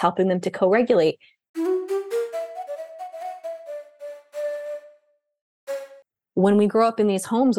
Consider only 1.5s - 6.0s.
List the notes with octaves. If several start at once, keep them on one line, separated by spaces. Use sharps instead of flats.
E4
F#4
G4
A#4
E5
F#5
D5
E5
F#5
E5
F#5
E5
D5
D5
D5
C#5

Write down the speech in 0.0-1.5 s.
helping them to co-regulate.